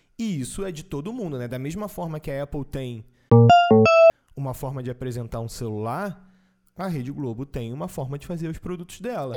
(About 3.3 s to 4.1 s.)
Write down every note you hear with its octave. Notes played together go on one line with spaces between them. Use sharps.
A#2
F5
A2
E5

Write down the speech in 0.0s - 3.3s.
e isso é de todo mundo, né? Da mesma forma que a Apple tem